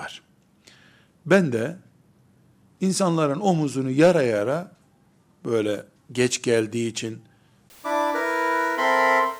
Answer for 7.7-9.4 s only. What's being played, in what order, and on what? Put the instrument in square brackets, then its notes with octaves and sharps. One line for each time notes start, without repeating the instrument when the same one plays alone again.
[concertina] D4 E4 D6
E4 A#4 B4
C4 A4 A#4 E5 B5 C6